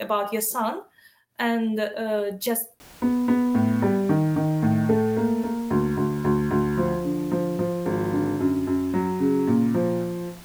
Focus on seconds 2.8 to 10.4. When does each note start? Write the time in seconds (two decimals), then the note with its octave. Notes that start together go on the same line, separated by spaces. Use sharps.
3.02 B3
3.28 B3
3.55 A2
3.82 G3
4.09 D#3
4.36 D#3
4.63 A2
4.89 A3
5.16 A#3
5.43 A#3
5.70 D2
5.97 D2
6.24 D2
6.51 D2
6.77 F3
7.04 D3
7.32 F3
7.59 F3
7.86 G#1
8.13 D3
8.40 F#2
8.67 F#2
8.94 F#3
9.20 C#3
9.47 A#2
9.74 F3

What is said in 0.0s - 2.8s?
about your son. And uh, just